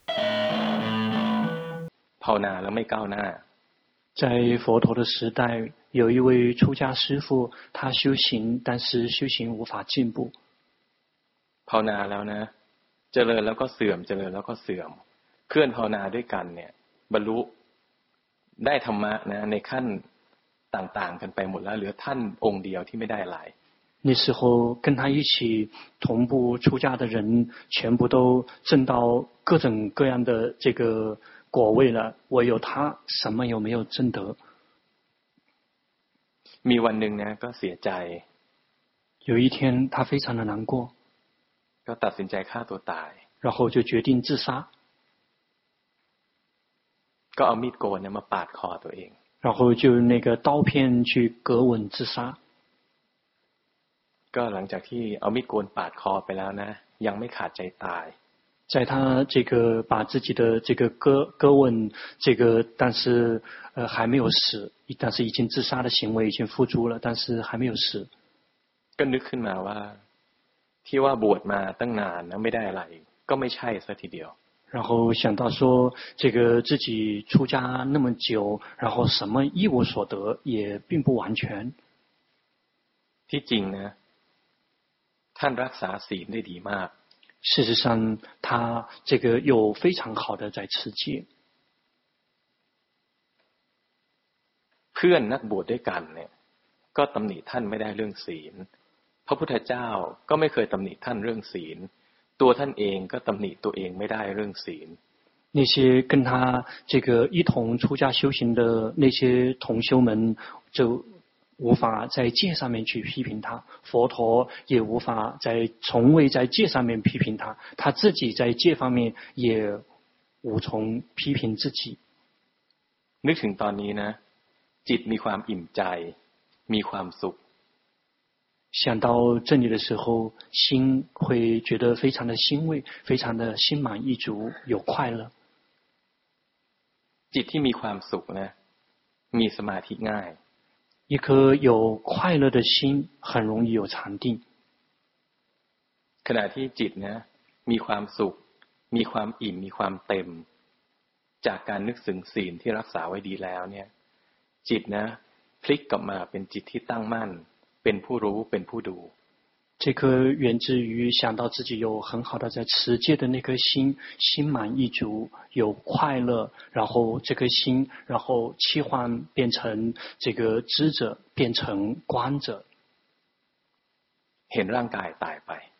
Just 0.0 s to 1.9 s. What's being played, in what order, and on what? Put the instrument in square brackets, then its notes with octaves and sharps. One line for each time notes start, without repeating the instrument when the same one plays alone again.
[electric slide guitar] E5
A2 D#5
E3 A3
A2
E3 A3
E3